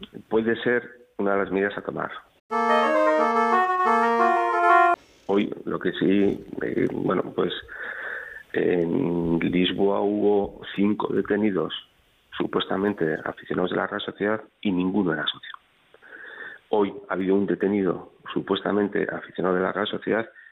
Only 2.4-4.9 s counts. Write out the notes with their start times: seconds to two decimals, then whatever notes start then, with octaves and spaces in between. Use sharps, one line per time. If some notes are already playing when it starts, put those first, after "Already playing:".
2.51 A#3 A4
2.69 D#5
2.82 D#4 C#5
2.94 C5
3.06 A#4
3.18 A#3 A4
3.35 A4
3.52 F#4
3.68 F#4
3.79 F#4
3.85 A#3 A4
4.02 A#4
4.19 F4 F#4
4.35 A#4
4.52 F4 A4
4.62 A4
4.69 F#4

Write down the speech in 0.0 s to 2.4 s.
puede ser una de las medidas a tomar.